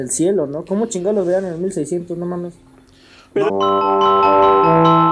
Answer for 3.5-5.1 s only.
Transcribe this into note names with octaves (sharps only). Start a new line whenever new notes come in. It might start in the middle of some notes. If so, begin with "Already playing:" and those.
Already playing: G2
C6 E6
G2 A5
C6 E6
G2 A5
C6 E6
E3 A5
C6 E6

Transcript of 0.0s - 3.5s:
el cielo, ¿no? ¿Cómo chingados los vean en el 1600? No mames. Pero